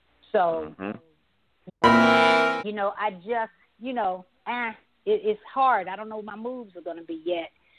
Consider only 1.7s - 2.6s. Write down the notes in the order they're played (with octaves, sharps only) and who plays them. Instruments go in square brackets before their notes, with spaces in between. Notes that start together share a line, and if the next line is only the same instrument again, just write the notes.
[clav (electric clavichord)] A#2 [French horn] E3 [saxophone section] C4 A#4 [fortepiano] B5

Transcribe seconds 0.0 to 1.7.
So, mm-hmm.